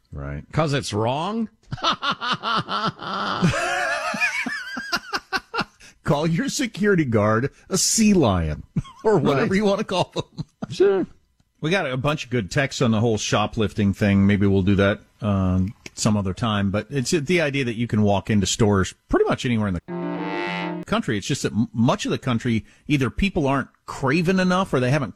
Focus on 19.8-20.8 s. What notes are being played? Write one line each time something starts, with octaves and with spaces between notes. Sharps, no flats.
C3 F3
D4
G2 D#3
F4
F3
D#4